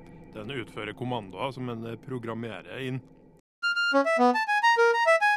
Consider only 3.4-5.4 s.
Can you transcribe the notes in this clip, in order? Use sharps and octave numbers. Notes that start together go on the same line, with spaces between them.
F6
F6
C#4
E5
B3
A5
G#5
A#5
A#4
A#5
E5
G#5